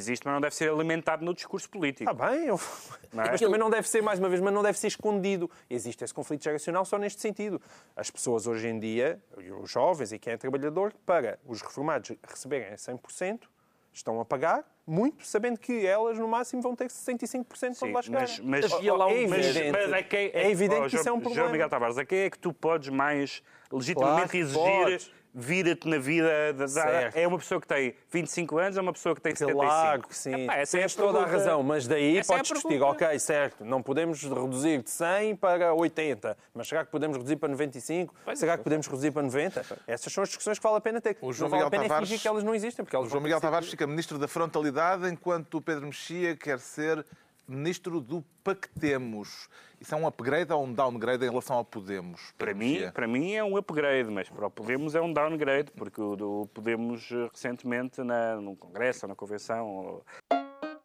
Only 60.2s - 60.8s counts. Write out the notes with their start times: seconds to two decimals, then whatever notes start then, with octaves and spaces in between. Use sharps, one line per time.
60.31 C#4 F5
60.62 D#4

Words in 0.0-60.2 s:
existe, mas não deve ser alimentado no discurso político. Está bem, eu... Não é? mas também não deve ser, mais uma vez, mas não deve ser escondido. Existe esse conflito geracional só neste sentido. As pessoas hoje em dia, os jovens e quem é trabalhador, para os reformados receberem a 100%, estão a pagar muito, sabendo que elas, no máximo, vão ter 65% quando lá chegarem. mas, mas, Havia lá um- é evidente, mas é, que, é evidente oh, que isso é um problema. João Miguel Tavares, a quem é que tu podes mais legitimamente Claro, exigir podes. Vira-te na vida? da- é uma pessoa que tem 25 anos ou uma pessoa que tem 75? Claro que sim. Epá, essa é a Tens toda a razão, mas daí Essa é podes discutir, pergunta. ok, certo, não podemos reduzir de 100 para 80, mas será que podemos reduzir para 95? será que podemos reduzir para 90? Essas são as discussões que vale a pena ter. O João não vale a Miguel pena é Tavares- fingir que elas não existem, porque elas O João Miguel. Tavares fica ministro da frontalidade, enquanto o Pedro Mexia quer ser ministro do Pactemos. Isso é um upgrade ou um downgrade em relação ao Podemos? Para mim, Mexia? para mim é um upgrade, mas para o Podemos é um downgrade, porque o, Podemos eh, recentemente na, no Congresso ou na Convenção